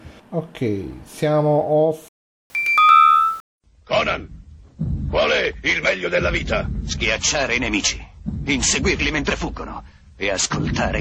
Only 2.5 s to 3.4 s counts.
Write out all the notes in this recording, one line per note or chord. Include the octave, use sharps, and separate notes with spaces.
D7
D7
D#6
E6